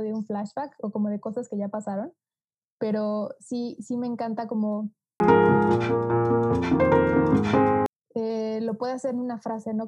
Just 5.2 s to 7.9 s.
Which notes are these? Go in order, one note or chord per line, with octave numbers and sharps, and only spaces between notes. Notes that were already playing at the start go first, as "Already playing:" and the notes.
Already playing: F3 G#3 G#4
G#2 A#4
F3 G#3
A#2
A#3
A#2
A#3
F2
D#3 A#3
C5
F2 A#4
D#3 A#3
G#2
G#3 C4